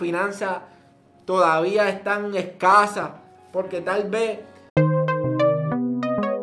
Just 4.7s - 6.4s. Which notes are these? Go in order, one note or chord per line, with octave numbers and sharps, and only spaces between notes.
D#3 C5
C5
C3
D5
B3
D#5
G#3 C#5